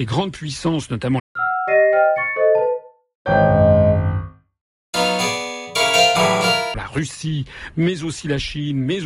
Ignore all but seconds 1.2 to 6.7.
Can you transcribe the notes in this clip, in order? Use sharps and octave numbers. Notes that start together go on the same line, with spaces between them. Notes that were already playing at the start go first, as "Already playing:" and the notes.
F#5 E6 F6
G4 D5 D#5 A#6 C7 D#7
C5 D#5 G5 F6
C#6 A6 C#7
A4 C5 D#5
B4 A5
G#1 E3 G#3 C#5 G5 G6
B1 F#2
F#3 B3 D#4 F4
B3 G#4 D5
C#3 E4 A#4 F5 C#6 D6
F4 A#4 C5 E5 F5 G5
A2 D3 E3 F#3 G3 G#4
E4 F4 A#4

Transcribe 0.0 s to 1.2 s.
les grandes puissances, notamment